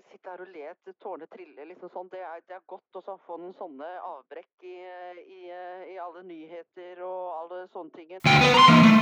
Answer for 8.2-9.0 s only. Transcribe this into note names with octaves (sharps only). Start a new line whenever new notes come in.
D2 G5
B3 B4
A#5 C6
E3 A#3
A3